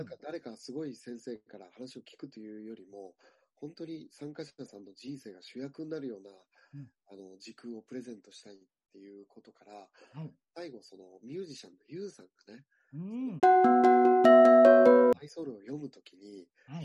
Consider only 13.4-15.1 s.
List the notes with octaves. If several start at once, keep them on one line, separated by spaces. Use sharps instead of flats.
F#4 F#5
B3
F#4 F#5
F#4
B3 E5
B3 E5
F#4 C#5
B3 B4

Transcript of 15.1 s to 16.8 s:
マイソウルを読むときに、はい。